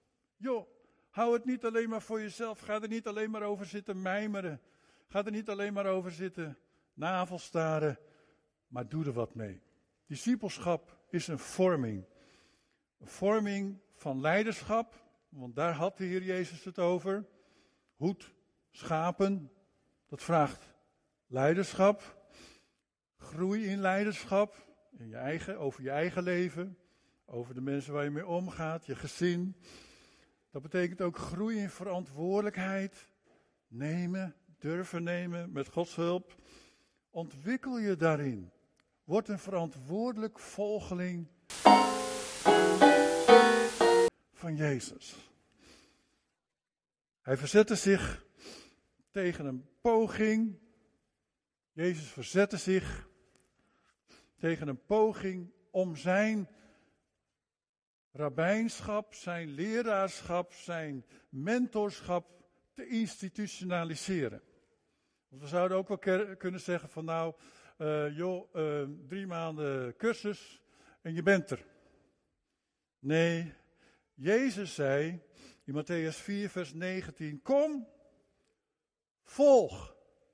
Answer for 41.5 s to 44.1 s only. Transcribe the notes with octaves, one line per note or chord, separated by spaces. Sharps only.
G#3 C4 A4 F#5 A#5
E3 F#3 G#4
E3 D4 G4 B4 G#5
A3 B3 G4 A4 A#4
F#3 F4 A#4